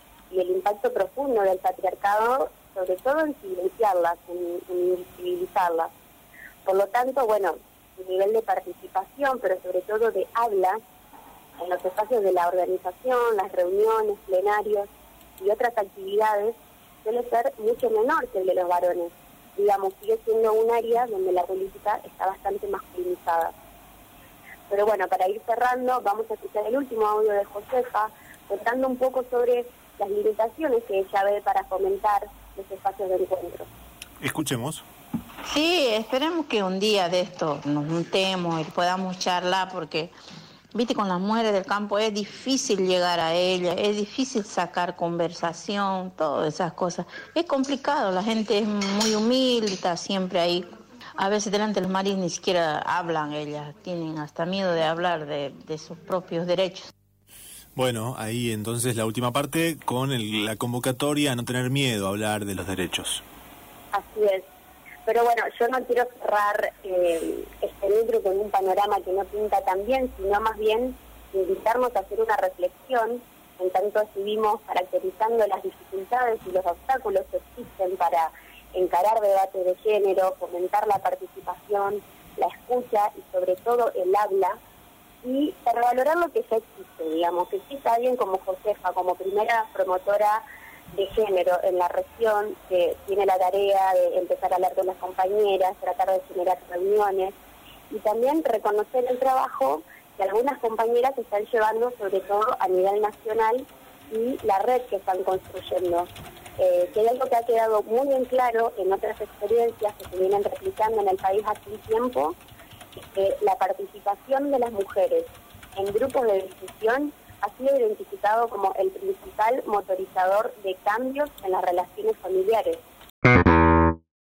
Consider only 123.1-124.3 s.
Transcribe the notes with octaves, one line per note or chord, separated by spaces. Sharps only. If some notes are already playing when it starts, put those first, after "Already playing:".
B2
F2
E2